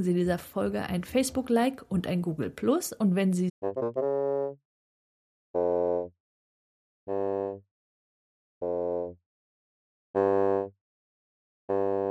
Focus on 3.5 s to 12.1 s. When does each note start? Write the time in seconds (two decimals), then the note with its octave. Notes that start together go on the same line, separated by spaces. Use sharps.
3.63 G2
3.76 C3
3.81 A#2
3.96 C3
4.01 C#3
5.55 F2
7.08 G2
8.62 F2
10.15 G2
11.69 G2